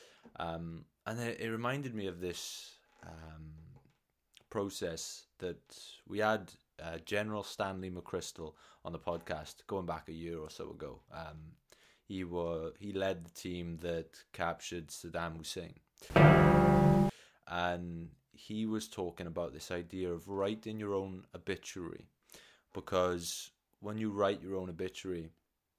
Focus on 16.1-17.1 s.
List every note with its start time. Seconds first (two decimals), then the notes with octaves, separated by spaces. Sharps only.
16.16 D2 F3 G3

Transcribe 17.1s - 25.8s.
and he was talking about this idea of writing your own obituary, because when you write your own obituary,